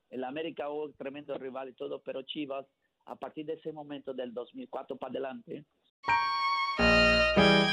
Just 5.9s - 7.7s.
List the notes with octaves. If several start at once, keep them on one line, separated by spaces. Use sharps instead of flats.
A#5 C#6 G6 D7
A#1 D#5 F6
E3 G3 G#4 G5 G#6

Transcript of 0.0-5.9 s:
El América, oh, tremendo rival y todo, pero Chivas, a partir de ese momento del 2004 para adelante,